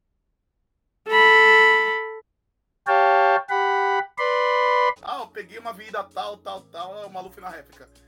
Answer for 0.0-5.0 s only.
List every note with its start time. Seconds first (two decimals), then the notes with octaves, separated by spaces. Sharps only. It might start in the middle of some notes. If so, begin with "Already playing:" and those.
1.08 A4 B5
2.87 G4 C#5 F5 G5 A5
3.49 G4 F#5 B5
4.18 B4 D5 B5 C6